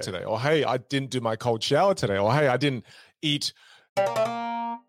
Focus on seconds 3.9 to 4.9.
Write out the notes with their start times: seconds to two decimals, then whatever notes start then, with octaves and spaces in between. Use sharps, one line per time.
3.97 G3
4.06 A#3
4.16 A3
4.25 A#3